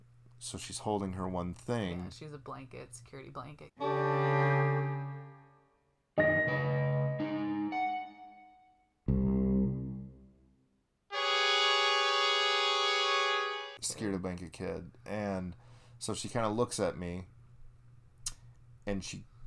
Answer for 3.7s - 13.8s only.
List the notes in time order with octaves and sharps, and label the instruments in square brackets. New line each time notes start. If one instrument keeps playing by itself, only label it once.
[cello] C#3 [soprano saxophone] D4 [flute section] G4 A4 C#6
[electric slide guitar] F#2 D#3 [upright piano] D#5 A#6
[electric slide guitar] C#3 B4
G#3 D#4
F#5
[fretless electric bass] C2
[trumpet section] G4 G#4 B4 C#5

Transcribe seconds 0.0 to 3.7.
so she's holding her one thing Yeah, she's a blanket, security blanket.